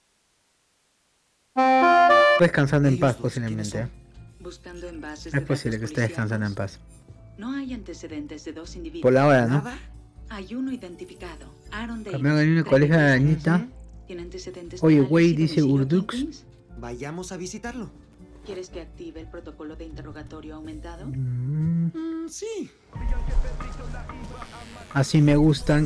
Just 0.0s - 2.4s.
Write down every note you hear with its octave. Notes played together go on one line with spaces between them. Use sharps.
C4
F4
D5